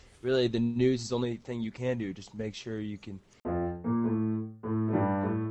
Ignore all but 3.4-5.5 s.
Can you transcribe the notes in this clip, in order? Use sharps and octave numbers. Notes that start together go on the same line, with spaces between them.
F2 F3
A#2 A#3
A2 A3
A2 A3
A3
G2 G3
A2 A3